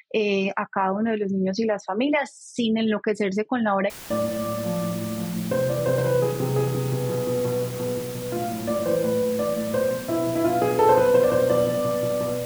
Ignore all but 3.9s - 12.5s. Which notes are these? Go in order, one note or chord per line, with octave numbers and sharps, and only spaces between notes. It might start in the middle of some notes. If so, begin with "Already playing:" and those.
A2 D5
A2
A2
F3
A2
A2
F3
A2
C3 C5
E3 D5
C3 C5
C5
E3 B4
E3 G#4
C3
E3 G#4
C3
B2
B2
B2
B2
B2
B2
B2
B2
A2 F4
A2
A2 D5
D5
E3 C5
A2 B4
A2
E3 D5
A2
B2 C5
B2
B2 E4
B2
E4
B2 F4
B2 G#4
B2 A4
C5
B2 B4
B2 C5
D5
B2 C5
B2 D5
B2
B2
B2
B2